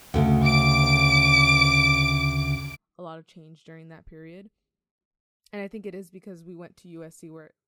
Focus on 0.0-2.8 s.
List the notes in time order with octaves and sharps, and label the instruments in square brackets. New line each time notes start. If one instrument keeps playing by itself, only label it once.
[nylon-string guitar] D2 C#3
[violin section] D6 D7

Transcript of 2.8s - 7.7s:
a lot of change during that period. And I think it is because we went to USC where